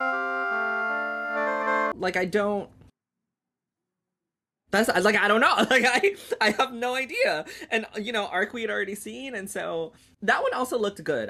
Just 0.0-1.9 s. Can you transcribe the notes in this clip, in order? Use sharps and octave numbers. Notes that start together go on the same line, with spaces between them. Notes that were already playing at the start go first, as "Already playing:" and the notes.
Already playing: C4 F5
G4
A3
D4
A3
D5
C5
D5
D4 C5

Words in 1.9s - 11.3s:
Like I don't. That's like I don't know. Like I I have no idea. And you know, Ark we had already seen, and so that one also looked good.